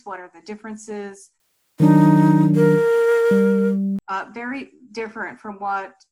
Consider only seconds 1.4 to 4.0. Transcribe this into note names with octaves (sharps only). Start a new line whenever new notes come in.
D#3 F#3 D4 D#4
A#4
G3